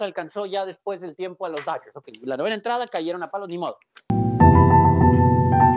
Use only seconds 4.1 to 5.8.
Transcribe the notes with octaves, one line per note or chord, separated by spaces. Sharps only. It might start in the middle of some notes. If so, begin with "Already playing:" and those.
Already playing: B1 A2 E3 G5
F#1 E2 C3 E3 A5
B5
A5
A5
F#1 E2 B2 A5
G5
B2 A5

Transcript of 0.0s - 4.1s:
alcanzó ya después del tiempo a los Dodgers. Ok, la novena entrada cayeron a palos, ni modo.